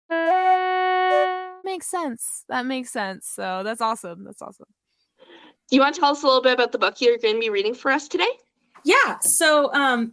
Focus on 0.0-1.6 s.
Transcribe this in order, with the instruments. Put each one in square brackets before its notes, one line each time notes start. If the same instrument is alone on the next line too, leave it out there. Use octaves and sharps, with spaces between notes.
[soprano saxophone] E4
[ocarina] E5
[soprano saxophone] F#4 [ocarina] F#5
[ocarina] D5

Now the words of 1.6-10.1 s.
makes sense. That makes sense. So that's awesome. That's awesome. You want to tell us a little bit about the book you're going to be reading for us today? Yeah, so um,